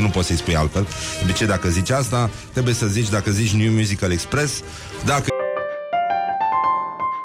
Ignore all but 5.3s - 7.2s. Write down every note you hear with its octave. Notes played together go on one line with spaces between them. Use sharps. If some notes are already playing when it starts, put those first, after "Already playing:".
Already playing: G4 C5
D5
D5
F5
G5
G5
A5
C6
C6
C6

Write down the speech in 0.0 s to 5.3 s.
că nu poți să-i spui altfel. De obicei, dacă zici asta, trebuie să zici, dacă zici New Musical Express, dacă